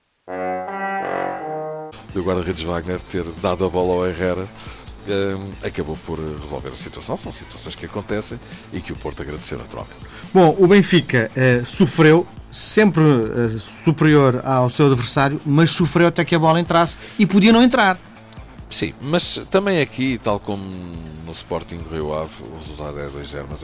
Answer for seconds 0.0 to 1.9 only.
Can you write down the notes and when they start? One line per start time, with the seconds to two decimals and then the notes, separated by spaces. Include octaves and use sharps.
0.27 F#2
0.67 G3
0.99 F#1
1.41 D#3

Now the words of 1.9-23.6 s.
do guarda-redes Wagner ter dado a bola ao Herrera uh, acabou por resolver a situação. São situações que acontecem e que o Porto agradeceu naturalmente. Bom, o Benfica sofreu, sempre superior ao seu adversário, mas sofreu até que a bola entrasse e podia não entrar. Sim, mas também aqui, tal como no Sporting Rio Ave, o resultado é 2-0, mas